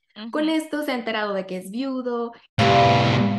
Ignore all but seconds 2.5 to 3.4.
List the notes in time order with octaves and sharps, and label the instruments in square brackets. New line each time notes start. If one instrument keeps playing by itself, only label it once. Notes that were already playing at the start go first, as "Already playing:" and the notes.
[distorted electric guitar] A2 C3 [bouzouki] E3 G3 F5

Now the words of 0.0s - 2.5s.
Con esto se ha enterado de que es viudo